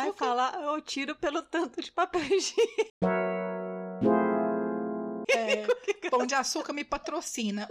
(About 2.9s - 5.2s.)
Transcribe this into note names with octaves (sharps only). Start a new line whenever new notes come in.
F#3 A#4 B4 C#5 E5 F#5
A3 C4 E4 F4 G#4 C5